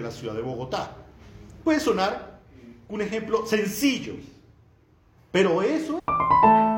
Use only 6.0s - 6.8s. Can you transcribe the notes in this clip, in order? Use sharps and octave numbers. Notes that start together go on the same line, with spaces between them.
D6
C6
B5
A3 A5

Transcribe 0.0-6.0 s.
la ciudad de Bogotá. Puede sonar un ejemplo sencillo, pero eso